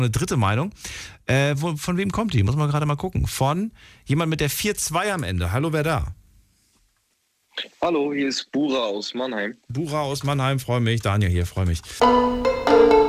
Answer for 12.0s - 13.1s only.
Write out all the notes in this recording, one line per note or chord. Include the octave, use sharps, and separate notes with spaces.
B3 B5
C5
D3 F3 A#3
A4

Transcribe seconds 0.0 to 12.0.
eine dritte Meinung. Äh, wo, von wem kommt die? Muss man gerade mal gucken. Von jemand mit der 4-2 am Ende. Hallo, wer da? Hallo, hier ist Bura aus Mannheim. Bura aus Mannheim, freue mich. Daniel hier, freue mich.